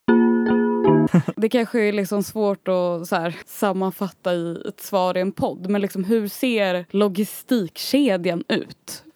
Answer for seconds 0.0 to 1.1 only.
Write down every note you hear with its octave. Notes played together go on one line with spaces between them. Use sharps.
A#3 F4 G#4
A#3 F4 G#4
D#3 A#3 D#4 G4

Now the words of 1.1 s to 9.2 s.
det kanske är liksom liksom svårt att så här, sammanfatta i ett svar i en podd. Men liksom, hur ser logistikkedjan ut?